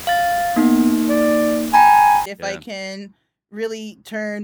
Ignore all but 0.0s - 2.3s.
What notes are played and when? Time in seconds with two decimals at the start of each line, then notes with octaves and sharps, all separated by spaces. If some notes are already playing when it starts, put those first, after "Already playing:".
0.07 F5 A6
0.56 A#3 B3 D#4
1.09 D5
1.74 G5 G#5 A#5 B5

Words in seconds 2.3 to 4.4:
if i can really turn